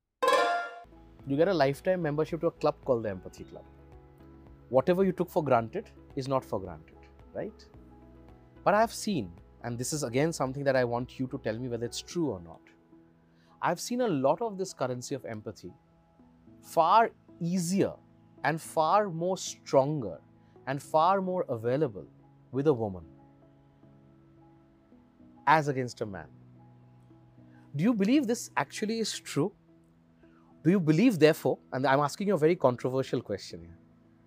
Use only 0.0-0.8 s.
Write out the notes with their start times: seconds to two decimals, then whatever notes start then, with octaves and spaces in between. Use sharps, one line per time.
0.23 C5
0.28 C#5
0.33 D5
0.38 F5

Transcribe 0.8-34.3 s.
you get a lifetime membership to a club called the Empathy Club. Whatever you took for granted is not for granted, right? But I've seen, and this is again something that I want you to tell me whether it's true or not. I've seen a lot of this currency of empathy far easier and far more stronger and far more available with a woman as against a man. Do you believe this actually is true? Do you believe, therefore, and I'm asking you a very controversial question here.